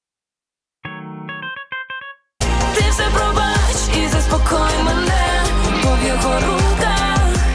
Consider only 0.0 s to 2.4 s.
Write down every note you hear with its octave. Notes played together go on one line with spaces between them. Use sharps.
D#3 F#3 A3 C#5
C#5
C5
C#5
C5
C5
C#5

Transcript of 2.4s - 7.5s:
ти все пробач і заспокой мене, бо в його руках